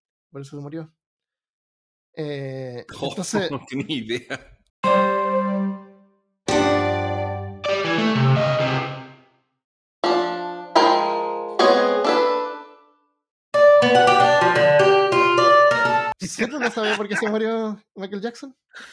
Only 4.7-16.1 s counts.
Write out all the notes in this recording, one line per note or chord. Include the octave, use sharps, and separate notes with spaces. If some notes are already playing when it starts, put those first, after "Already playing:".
G3 C5 D5 C6
G2 F3 D4 G4 D5 F#5
G4 D5
E3
A3
C3
C#3 D#5
C#2 C3
F3 D4
F3 G#3 A#4 G5 B5
G#3 B3 C4 G#4 C#5
D4 A4 B4
D5
B3
F#5
G4
D4
F3
D3
G4
F4
D5
A#4
A4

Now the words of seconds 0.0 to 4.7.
Por eso se murió. Eh, oh, entonces, no tenía idea.